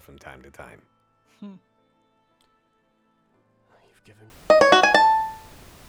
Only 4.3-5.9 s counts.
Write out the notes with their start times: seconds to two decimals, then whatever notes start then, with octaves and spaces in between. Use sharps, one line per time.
4.50 D#5
4.61 C#5
4.72 F#4
4.83 G#5
4.94 A5